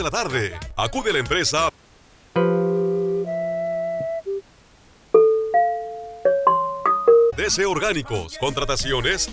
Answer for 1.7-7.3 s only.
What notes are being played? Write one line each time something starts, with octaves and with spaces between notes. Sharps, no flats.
F3 G4 B4
E5
G4
A4
F5
C#5
C6
D#6
A#4